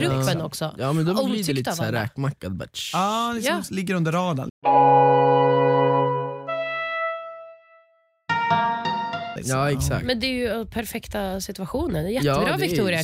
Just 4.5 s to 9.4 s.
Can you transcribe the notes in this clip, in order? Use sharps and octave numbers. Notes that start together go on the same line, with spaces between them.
C#3 B4 D5 F5 G#5
E5
A#4
A#3
A#5
F5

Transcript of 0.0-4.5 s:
i gruppen Ja. också. Ja men då blir det Omtyckta lite av så här alla. räkmackad. Ja, liksom Ja. ligger under radarn.